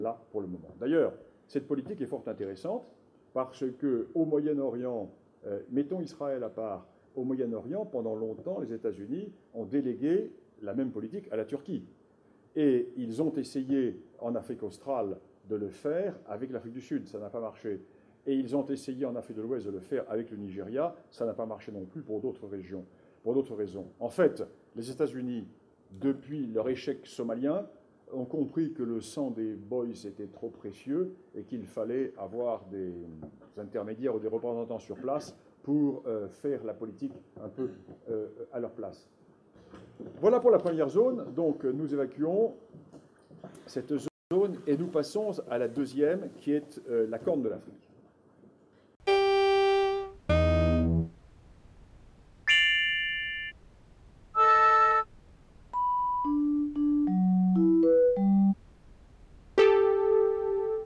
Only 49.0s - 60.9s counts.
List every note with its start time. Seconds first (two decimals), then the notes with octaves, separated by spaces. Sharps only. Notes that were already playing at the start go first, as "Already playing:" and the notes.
49.08 G4
50.29 E2 D#4
52.48 A6 C7 D7 F7 F#7
54.35 A4 D#5 A5 E6
55.73 B5
56.25 D4
56.75 D4
57.07 F#3
57.56 E4
57.83 B4
58.16 G3
59.58 G4 A4